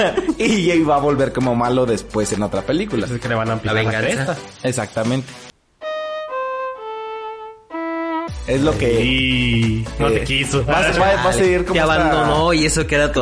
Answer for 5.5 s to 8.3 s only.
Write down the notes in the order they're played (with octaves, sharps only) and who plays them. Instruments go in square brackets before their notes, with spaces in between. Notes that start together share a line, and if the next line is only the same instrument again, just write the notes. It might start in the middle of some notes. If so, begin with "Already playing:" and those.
[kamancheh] D#5
C5
A4
E4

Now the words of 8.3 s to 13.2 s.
Es lo que... Y no eh, te quiso. Va, a- va- va a seguir como Te esta- abandonó y eso que era tu